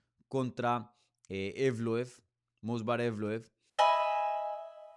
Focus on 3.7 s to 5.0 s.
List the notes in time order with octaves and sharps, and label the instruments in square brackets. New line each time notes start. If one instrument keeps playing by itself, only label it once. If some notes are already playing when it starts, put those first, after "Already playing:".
[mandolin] D#5 E5 G#5 B5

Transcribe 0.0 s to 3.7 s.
contra eh, Evloev, Mosbar Evloev.